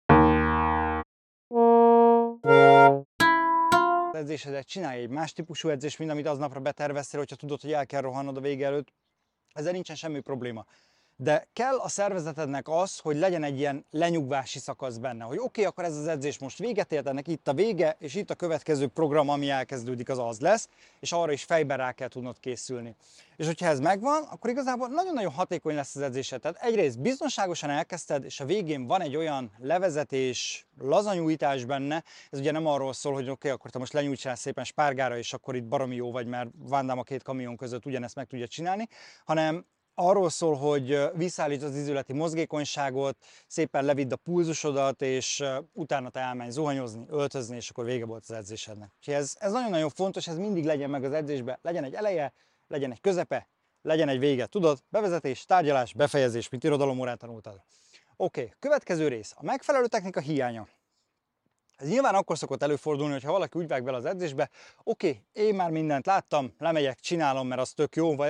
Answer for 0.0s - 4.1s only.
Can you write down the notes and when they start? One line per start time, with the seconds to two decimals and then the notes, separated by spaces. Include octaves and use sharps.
0.09 D#2
1.53 A#3
2.46 C#3 A#4 F5
3.20 E4
3.72 F4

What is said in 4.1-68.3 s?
edzésedet, csinálj egy más típusú edzést, mint amit aznapra beterveztél, hogyha tudod, hogy el kell rohannod a vége előtt. Ezzel nincsen semmi probléma de kell a szervezetednek az, hogy legyen egy ilyen lenyugvási szakasz benne, hogy oké, okay, akkor ez az edzés most véget ért, ennek itt a vége, és itt a következő program, ami elkezdődik, az az lesz, és arra is fejben rá kell tudnod készülni. És hogyha ez megvan, akkor igazából nagyon-nagyon hatékony lesz az edzésed. Tehát egyrészt biztonságosan elkezdted, és a végén van egy olyan levezetés, lazanyújtás benne, ez ugye nem arról szól, hogy oké, okay, akkor te most lenyújtsál szépen spárgára, és akkor itt baromi jó vagy, mert Vándám a két kamion között ugyanezt meg tudja csinálni, hanem arról szól, hogy visszaállít az izületi mozgékonyságot, szépen levidd a pulzusodat, és utána te elmenj zuhanyozni, öltözni, és akkor vége volt az edzésednek. Úgyhogy ez, ez nagyon-nagyon fontos, ez mindig legyen meg az edzésben, legyen egy eleje, legyen egy közepe, legyen egy vége. Tudod, bevezetés, tárgyalás, befejezés, mint irodalomórán tanultad. Oké, okay, következő rész, a megfelelő technika hiánya. Ez nyilván akkor szokott előfordulni, hogyha valaki úgy vág bele az edzésbe, oké, okay, én már mindent láttam, lemegyek, csinálom, mert az tök jó, vagy